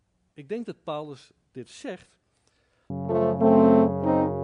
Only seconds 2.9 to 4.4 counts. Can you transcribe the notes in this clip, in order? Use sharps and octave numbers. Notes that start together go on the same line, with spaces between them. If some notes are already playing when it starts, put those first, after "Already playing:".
Already playing: F#2 C#3
F3 A3
A3 C4
C4 D#4